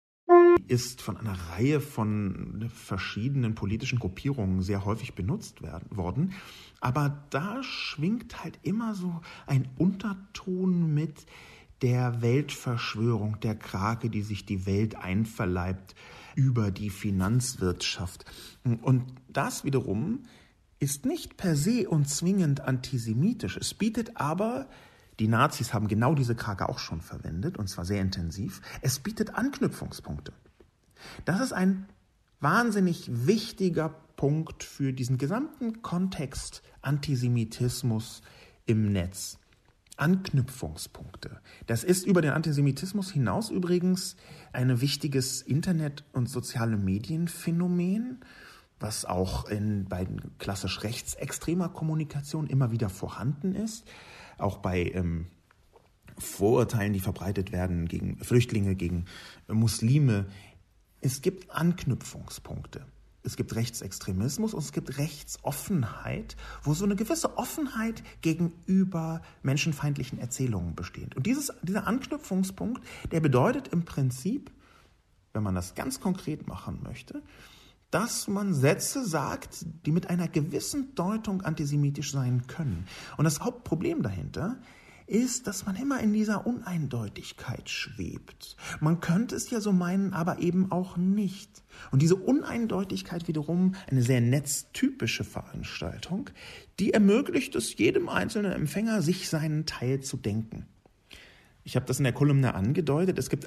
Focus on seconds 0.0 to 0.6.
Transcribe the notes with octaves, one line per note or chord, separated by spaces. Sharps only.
F4